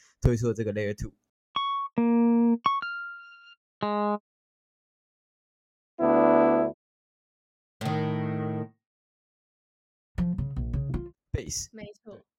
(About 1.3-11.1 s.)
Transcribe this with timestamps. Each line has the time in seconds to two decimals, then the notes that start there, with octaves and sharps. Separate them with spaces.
1.56 C#6
1.98 A#3
2.66 C#6
2.82 F6
3.83 G#3
6.00 D2 B3 D4 E4
7.81 A2 D#3
10.18 F3
10.38 C#3
10.56 A#1
10.73 C#3
10.94 F4